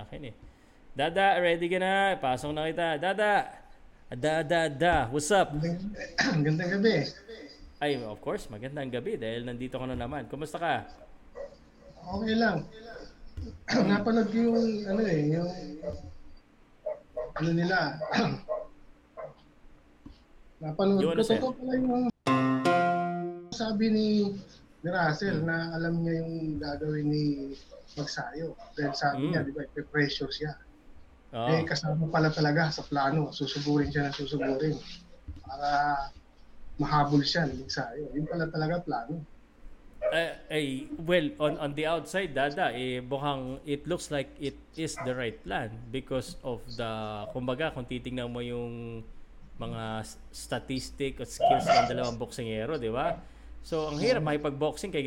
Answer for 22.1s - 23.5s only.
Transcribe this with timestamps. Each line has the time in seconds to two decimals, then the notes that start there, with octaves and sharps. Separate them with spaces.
22.27 C3
22.65 F3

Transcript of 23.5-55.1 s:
sabi ni, ni Russell hmm. na alam niya yung gagawin ni Magsayo. Dahil sabi hmm. niya, di ba, ipe-pressure siya. Oh. Eh, kasama pala talaga sa plano. Susugurin siya na susugurin. Para mahabol siya ng Ligsayo. Yun pala talaga plano. Uh, ay, well, on on the outside, Dada, eh, mukhang it looks like it is the right plan because of the, kumbaga, kung titingnan mo yung mga statistic at skills ng dalawang boksingero, di ba? So, ang hirap makipag-boxing kay